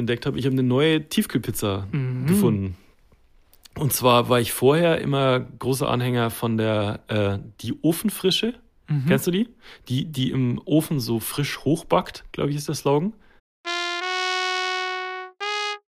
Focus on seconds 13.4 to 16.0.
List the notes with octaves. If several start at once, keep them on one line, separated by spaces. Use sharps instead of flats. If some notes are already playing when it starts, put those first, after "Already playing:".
F4
F#4
G#4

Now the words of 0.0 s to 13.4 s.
entdeckt habe. Ich habe eine neue Tiefkühlpizza Mhm. gefunden. Und zwar war ich vorher immer großer Anhänger von der äh, die Ofenfrische. Mhm. Kennst du die? Die, die im Ofen so frisch hochbackt, glaube ich, ist der Slogan.